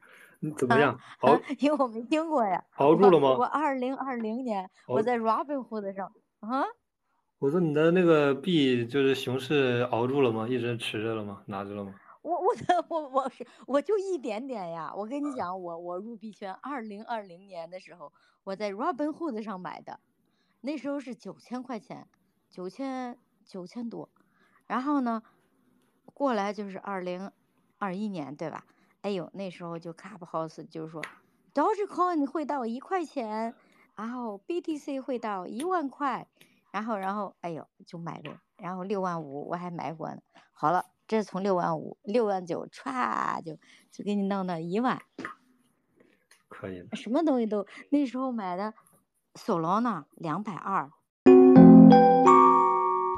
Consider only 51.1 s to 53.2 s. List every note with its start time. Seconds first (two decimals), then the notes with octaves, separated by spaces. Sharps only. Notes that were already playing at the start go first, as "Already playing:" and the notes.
51.26 C4 F#4
51.56 F3 A3 C4
51.91 B4 G5
52.25 F#4 A#5 C#6 D6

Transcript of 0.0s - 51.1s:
你怎么样？熬？因为我没听过呀。熬住了吗？我二零二零年我在 Robinhood 上啊。我说你的那个币就是熊市熬住了吗？一直持着了吗？拿着了吗？我我的我我是我就一点点呀！我跟你讲，我我入币圈，二零二零年的时候，我在 Robinhood 上买的，那时候是九千块钱，九千九千多，然后呢，过来就是二零二一年，对吧？哎呦，那时候就 Clubhouse 就是说，Dogecoin 会到一块钱，然后 BTC 会到一万块，然后然后哎呦就买了，然后六万五我还买过呢。好了。这从六万五、六万九，歘就就给你弄到一万，可以什么东西都那时候买的，Solana 两百二